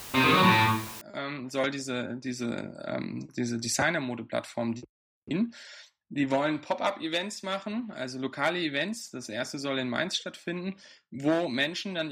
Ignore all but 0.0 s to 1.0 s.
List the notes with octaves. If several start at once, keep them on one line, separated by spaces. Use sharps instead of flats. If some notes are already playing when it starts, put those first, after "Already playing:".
C3
D#3
F#3
A2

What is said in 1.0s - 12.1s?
ähm, soll diese, diese, ähm, diese Designer-Mode-Plattform dienen. Die wollen Pop-up-Events machen, also lokale Events. Das erste soll in Mainz stattfinden, wo Menschen dann